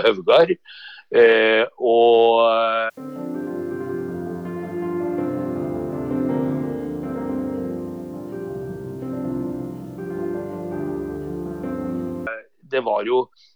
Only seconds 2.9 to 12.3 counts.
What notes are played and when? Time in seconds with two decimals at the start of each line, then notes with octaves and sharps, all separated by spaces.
2.97 D3 C4
3.16 F3 D4
3.34 G2 G4
3.47 F4
3.53 G2
3.71 C3 G4
3.80 F4
3.89 F3 G4
4.08 F2
4.26 F2
4.45 F3 F4
4.63 G2 F4
4.82 F3 F4
5.00 G2 D4
5.18 C3 C4
5.36 F3 F4
5.55 D2
5.74 D2
5.92 C3 D4
6.11 F3 C4
6.29 D2 A#3
6.47 D2
6.66 D3
6.84 F3
7.03 G2 C4
7.16 A#3
7.22 G2
7.29 C4
7.40 D3
7.58 F3
7.77 G2
7.95 G2
8.13 A#2 F4
8.32 F3 G4
8.50 C2
8.68 C2
8.88 C3
9.02 F3 C4
9.13 D4
9.24 C2 F4
9.43 C2
9.61 F3
9.80 G2
9.98 F3 G4
10.10 F4
10.16 G2
10.22 F4
10.34 D3 D4
10.53 F3 D4
10.71 D2 G4
10.90 D2
11.08 D3
11.27 F3
11.45 G2
11.63 G2 C4
11.82 F3
12.01 G2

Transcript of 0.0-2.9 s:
Høvgar. Eh, og